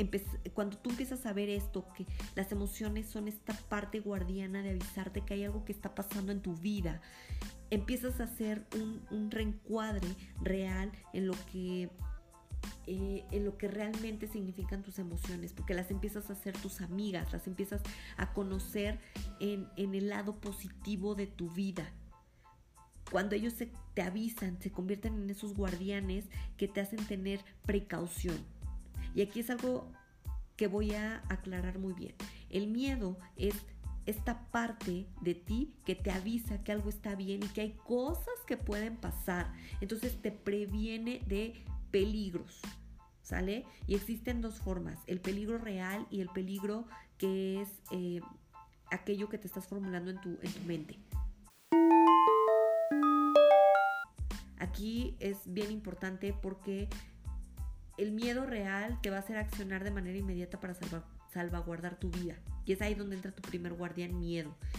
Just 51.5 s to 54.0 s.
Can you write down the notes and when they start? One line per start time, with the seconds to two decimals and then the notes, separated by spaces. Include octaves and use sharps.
51.72 E4
51.91 A5
52.07 C6
52.27 A4
52.48 E5
52.91 D4
53.03 D#6
53.36 D5
53.51 G5
53.75 F6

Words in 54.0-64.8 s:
Aquí es bien importante porque el miedo real te va a hacer accionar de manera inmediata para salvar, salvaguardar tu vida. Y es ahí donde entra tu primer guardián miedo,